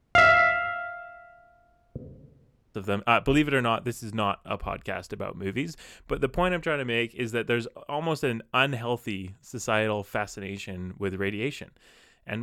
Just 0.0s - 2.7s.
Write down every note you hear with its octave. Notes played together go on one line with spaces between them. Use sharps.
E5 F5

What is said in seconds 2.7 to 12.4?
of them. Uh, believe it or not, this is not a podcast about movies. But the point I'm trying to make is that there's almost an unhealthy societal fascination with radiation, and